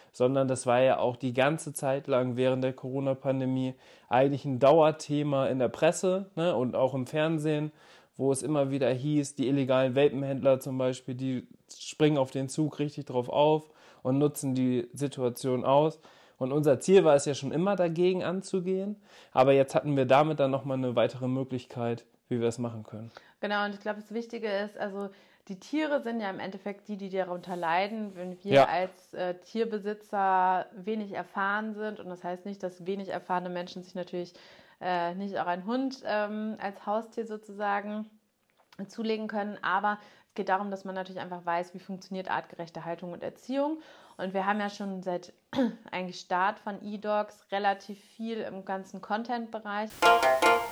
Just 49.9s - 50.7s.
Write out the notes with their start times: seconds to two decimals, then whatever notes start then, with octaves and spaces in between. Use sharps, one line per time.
50.02 F3 A#3
50.23 C3
50.42 F3 A#3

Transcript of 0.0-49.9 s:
sondern das war ja auch die ganze Zeit lang während der Corona-Pandemie eigentlich ein Dauerthema in der Presse ne, und auch im Fernsehen, wo es immer wieder hieß, die illegalen Welpenhändler zum Beispiel, die springen auf den Zug richtig drauf auf und nutzen die Situation aus. Und unser Ziel war es ja schon immer dagegen anzugehen, aber jetzt hatten wir damit dann nochmal eine weitere Möglichkeit, wie wir es machen können. Genau, und ich glaube, das Wichtige ist, also die Tiere sind ja im Endeffekt die, die darunter leiden, wenn wir ja. als äh, Tierbesitzer wenig erfahren sind. Und das heißt nicht, dass wenig erfahrene Menschen sich natürlich äh, nicht auch einen Hund ähm, als Haustier sozusagen zulegen können. Aber es geht darum, dass man natürlich einfach weiß, wie funktioniert artgerechte Haltung und Erziehung. Und wir haben ja schon seit eigentlich Start von eDogs relativ viel im ganzen Content-Bereich.